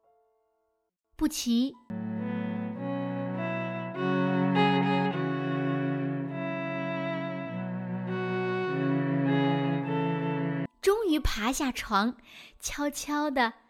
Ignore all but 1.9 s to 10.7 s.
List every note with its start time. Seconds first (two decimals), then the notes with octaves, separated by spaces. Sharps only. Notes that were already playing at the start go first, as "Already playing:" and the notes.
Already playing: A2 F#3
2.18 B3
2.78 B2 F#3 C#4
3.36 E4
3.95 C#3 F#3 F#4
4.55 G#4
4.84 G#4
5.14 C#3 E3 F#4
6.31 C#3 F#3 E4
7.50 B2 F#3
8.09 F#4
8.67 C#3 E3
9.27 G#4
9.85 C#3 E3 A4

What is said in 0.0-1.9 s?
布奇